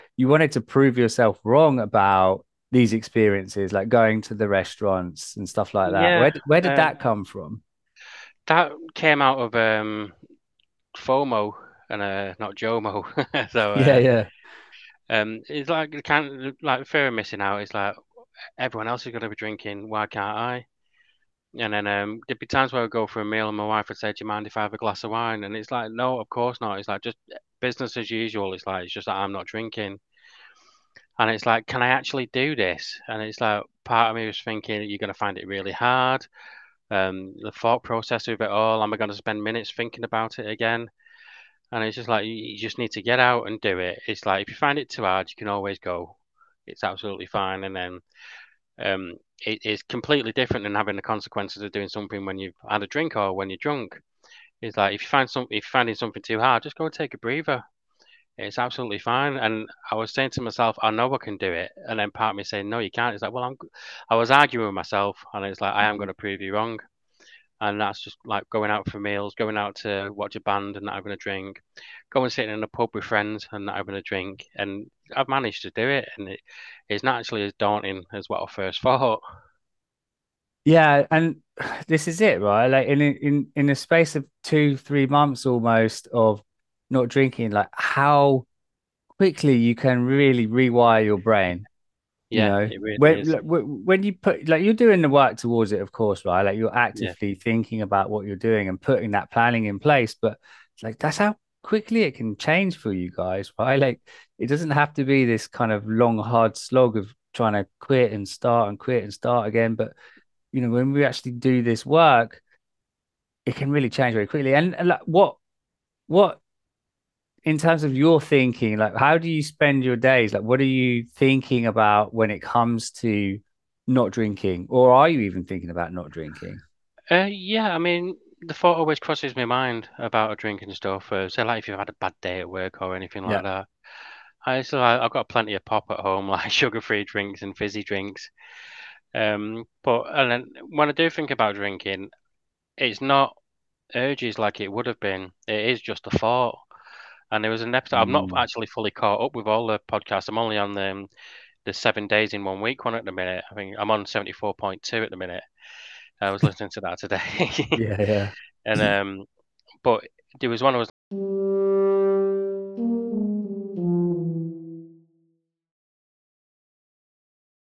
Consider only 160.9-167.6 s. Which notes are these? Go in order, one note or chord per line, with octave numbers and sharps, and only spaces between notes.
G3
A#3
G#3
G3
F3
E3